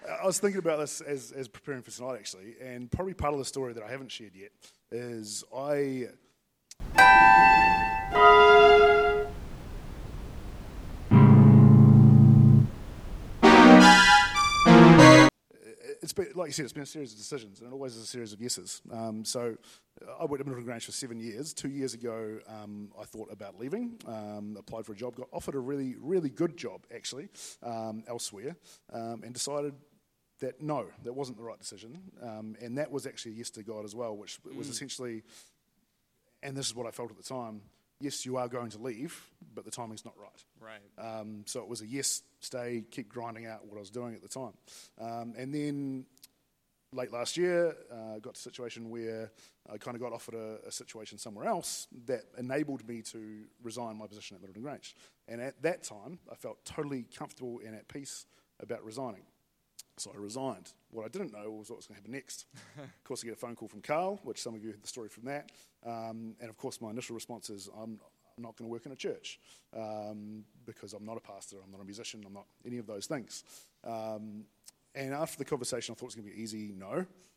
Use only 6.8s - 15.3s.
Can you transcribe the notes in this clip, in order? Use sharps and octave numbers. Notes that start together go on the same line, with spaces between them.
G5 A5 B5
G#4 D#5 F5 B5
A2 C#3 G3 G#3
F#3 A#3 B3 D#4 G4
G#5 B5 F6 G6 A6
D6
E3 F3 A#3
C3 D#4 B4 C#5 B6 C7